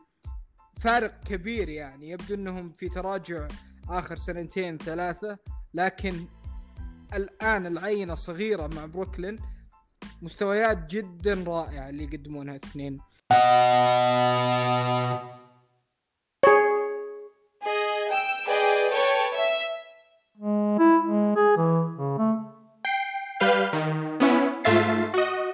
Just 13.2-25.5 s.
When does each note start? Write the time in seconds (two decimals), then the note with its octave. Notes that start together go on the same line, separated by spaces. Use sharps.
13.31 B2 D#5 F#5
16.43 G#4 C#5
17.60 G#4 D#5
18.10 G5 E6
18.46 G#4 B4 D5 D#5 G5
18.92 A4 B4 C#5 G5 A5
19.34 E5
20.37 G#3
20.78 E4
21.06 G#3
21.36 G#4
21.57 E3
21.97 C#3
22.18 A3
22.85 G5 C7
23.40 G3 B4 F5 G6
23.73 D#3
24.20 B3 C#4 E4
24.64 G#2 A3 F4 E5 A6 C7
25.14 F#4 D#5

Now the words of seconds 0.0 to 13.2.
بفارق كبير يعني. يبدو إنهم في تراجع آخر سنتين ثلاثة لكن الآن العينة صغيرة مع بروكلين. مستويات جدا رائعة اللي يقدمونها الاثنين